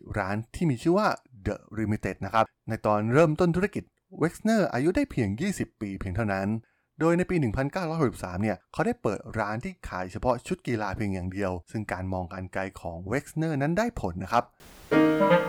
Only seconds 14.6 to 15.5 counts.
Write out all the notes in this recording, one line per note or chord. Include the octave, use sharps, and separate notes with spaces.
D#3 A#3 D#4
G3
F3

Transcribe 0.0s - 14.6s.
ร้านที่มีชื่อว่า The Limited นะครับ ในตอนเริ่มต้นธุรกิจ เว็กซ์เนอร์อายุได้เพียง 20 ปีเพียงเท่านั้น โดยในปี 1963 เนี่ย เขาได้เปิดร้านที่ขายเฉพาะชุดกีฬาเพียงอย่างเดียว ซึ่งการมองการไกลของเว็กซ์เนอร์นั้นได้ผลนะครับ